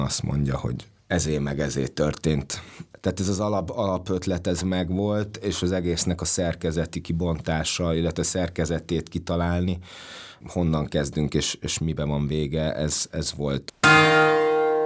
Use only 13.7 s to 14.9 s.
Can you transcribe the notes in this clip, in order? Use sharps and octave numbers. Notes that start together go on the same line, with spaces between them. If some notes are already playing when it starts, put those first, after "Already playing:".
D#3 D#4 F4 D#5 F5